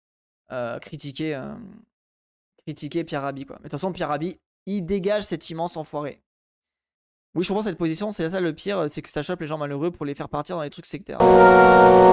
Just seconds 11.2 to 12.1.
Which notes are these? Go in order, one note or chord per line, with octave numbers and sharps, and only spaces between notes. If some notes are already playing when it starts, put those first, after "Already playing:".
Already playing: B2 F#3 A#3
A#4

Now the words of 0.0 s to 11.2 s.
euh, critiquait, Pierre Rabhi. Quoi. Mais de toute façon, Pierre Rabhi, il dégage cet immense enfoiré. Oui, je comprends cette position, c'est ça le pire, c'est que ça chope les gens malheureux pour les faire partir dans les trucs sectaires.